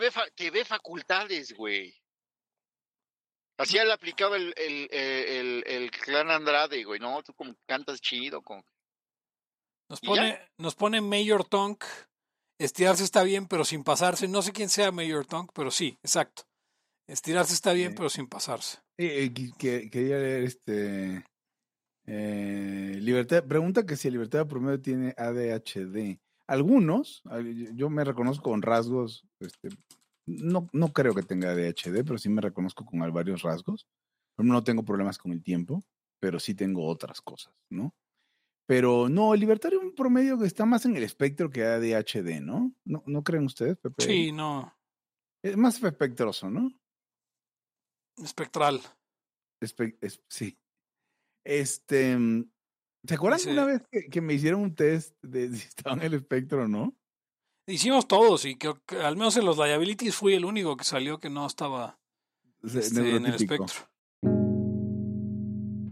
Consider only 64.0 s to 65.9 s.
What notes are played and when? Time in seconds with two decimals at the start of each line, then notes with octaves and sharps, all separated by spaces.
64.23 G2 B2 G#3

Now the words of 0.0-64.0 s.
ve, fa- te ve facultades, güey. Así él aplicaba el, el, el, el clan Andrade, güey. No, tú como cantas chido. Con... Nos ¿Y pone, nos pone Mayor Tonk. Estirarse está bien, pero sin pasarse. No sé quién sea Mayor Tonk, pero sí, exacto. Estirarse está bien, Sí. pero sin pasarse. Eh, eh, que- que- quería leer este. Eh, libertad, pregunta que si el libertad promedio tiene ADHD. Algunos, al- yo me reconozco con rasgos, este, no, no creo que tenga ADHD, pero sí me reconozco con varios rasgos. No tengo problemas con el tiempo, pero sí tengo otras cosas, ¿no? Pero no, el libertario promedio que está más en el espectro que ADHD, ¿no? ¿No, ¿no creen ustedes, Pepe? Sí, no. Es más espectroso, ¿no? Espectral. Espe- es- sí. Este. mm, ¿Se acuerdan Dice- una vez que, que me hicieron un test de si estaba en el espectro o no? Hicimos todos y creo que al menos en los liabilities fui el único que salió que no estaba este, en el espectro.